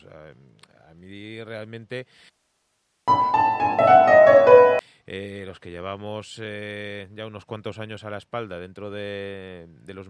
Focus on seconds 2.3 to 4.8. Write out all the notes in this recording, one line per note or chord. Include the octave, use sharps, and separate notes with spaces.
B5
A5
G#5
E5
F#5
D#5
C#5
B4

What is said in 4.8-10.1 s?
eh, los que llevamos eh, ya unos cuantos años a la espalda dentro de, los